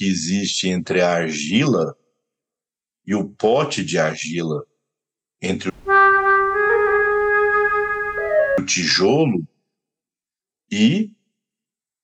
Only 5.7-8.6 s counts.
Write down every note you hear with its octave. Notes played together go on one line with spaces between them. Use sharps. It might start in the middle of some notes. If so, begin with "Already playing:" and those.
G4
G4
G#4
A#4
G#4
G4
G#4
E5
D#5
C#5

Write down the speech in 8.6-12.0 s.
o tijolo e